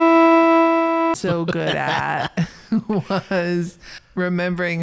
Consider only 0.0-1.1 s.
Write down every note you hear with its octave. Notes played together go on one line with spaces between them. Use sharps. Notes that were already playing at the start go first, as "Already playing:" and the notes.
Already playing: E4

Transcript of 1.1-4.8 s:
so good at was remembering